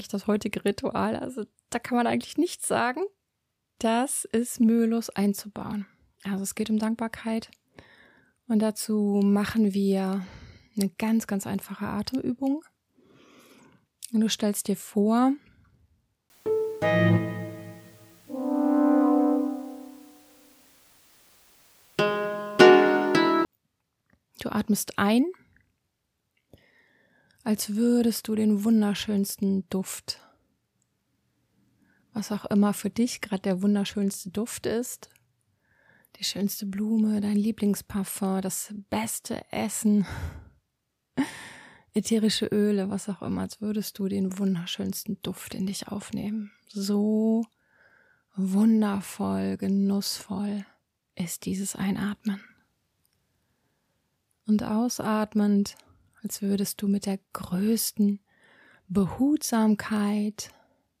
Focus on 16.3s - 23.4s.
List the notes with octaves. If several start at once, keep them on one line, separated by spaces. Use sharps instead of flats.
A4
A2 E3 F3 D#5
B3 C4 D4
G#3
G#3 D4 F#4 A#4
E4